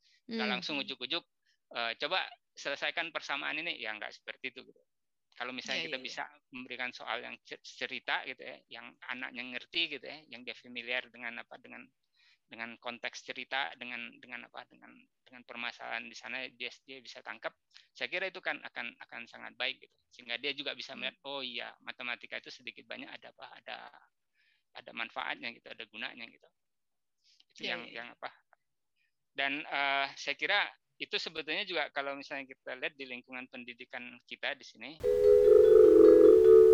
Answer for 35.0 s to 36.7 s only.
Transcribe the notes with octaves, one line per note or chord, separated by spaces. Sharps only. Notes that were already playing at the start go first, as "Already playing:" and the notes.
G#4 B4
G#4 B4
F#4 A4
F#4 A4
E4 G#4
G#4 B4
F#4 A4
F#4 A4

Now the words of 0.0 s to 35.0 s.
Nggak hmm. langsung ujuk-ujuk uh, coba selesaikan persamaan ini ya nggak seperti itu gitu. Kalau misalnya yeah, kita yeah, bisa yeah. memberikan soal yang cerita gitu ya, yang anaknya ngerti gitu ya, yang dia familiar dengan apa dengan dengan konteks cerita dengan dengan apa dengan dengan permasalahan di sana dia dia bisa tangkap saya kira itu kan akan akan sangat baik gitu sehingga dia juga bisa melihat hmm. oh iya matematika itu sedikit banyak ada apa ada ada manfaatnya gitu ada gunanya gitu itu yeah, yang yeah. yang apa dan uh, saya kira itu sebetulnya juga kalau misalnya kita lihat di lingkungan pendidikan kita di sini